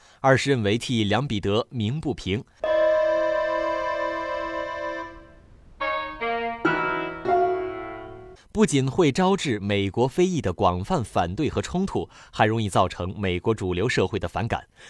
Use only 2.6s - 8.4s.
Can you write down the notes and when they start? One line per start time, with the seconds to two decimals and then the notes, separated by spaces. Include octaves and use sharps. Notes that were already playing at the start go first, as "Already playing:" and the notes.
2.64 E4 C5 D5 D#5
5.80 D#4 C#5
6.20 A#3
6.65 E3 F#3 D#4 E4 F6 F#6
7.25 A2 F#4 F5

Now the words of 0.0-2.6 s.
二是认为替梁彼得鸣不平，